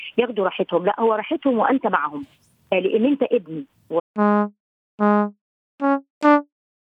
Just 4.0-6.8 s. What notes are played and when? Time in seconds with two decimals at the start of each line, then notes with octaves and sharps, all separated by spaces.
4.17 G#3
5.00 G#3
5.82 C#4
6.23 D4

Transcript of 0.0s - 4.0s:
ياخدوا راحتهم. لا هو راحتهم وأنت معهم. لأن أنت ابن